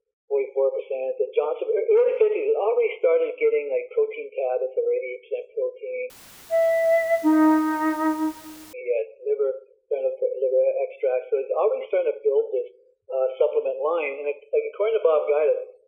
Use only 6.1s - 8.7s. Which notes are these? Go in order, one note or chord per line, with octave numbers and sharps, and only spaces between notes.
E5
D#4